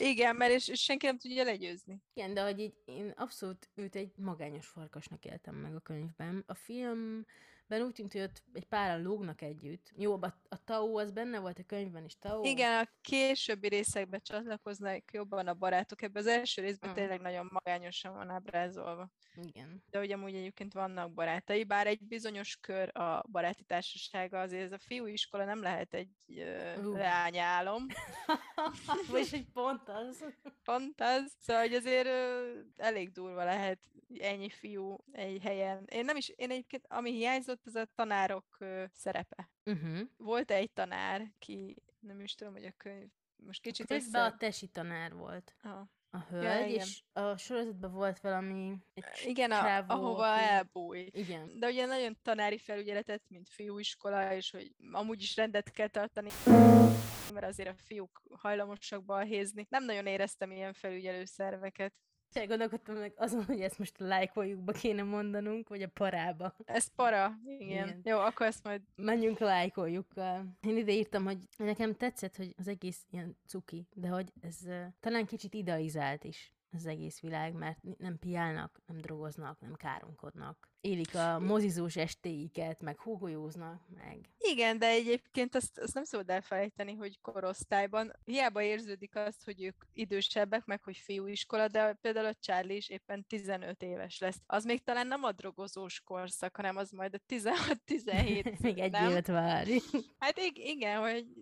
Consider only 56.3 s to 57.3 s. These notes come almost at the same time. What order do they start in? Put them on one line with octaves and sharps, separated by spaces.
B3 A2 A#3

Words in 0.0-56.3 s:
Igen, mert és, és senki nem tudja legyőzni. Igen, de hogy így én abszolút őt egy magányos farkasnak éltem meg a könyvben. A filmben úgy tűnt, hogy ott egy páran lógnak együtt. Jó, a, a Tao az benne volt a könyvben is, Tao. Igen, a későbbi részekben csatlakoznak jobban a barátok. Ebben az első részben Mm. tényleg nagyon magányosan van ábrázolva. Igen. De hogy amúgy egyébként vannak barátai, bár egy bizonyos kör a baráti társasága, azért ez a fiúiskola nem lehet egy uh, Ú. leányálom. Vagyis egy pont az. Pont az. Szóval, hogy azért ö, elég durva lehet ennyi fiú egy helyen. Én nem is, én egyébként, ami hiányzott, az a tanárok szerepe. Uh-huh. Volt egy tanár, ki nem is tudom, hogy a könyv most kicsit Közben össze... a tesi tanár volt. Ah. A hölgy, igen. és a sorozatban volt valami... Egy Igen, a, ahova aki- elbújt. Igen. De ugye nagyon tanári felügyeletet, mint fiúiskola, és hogy amúgy is rendet kell tartani,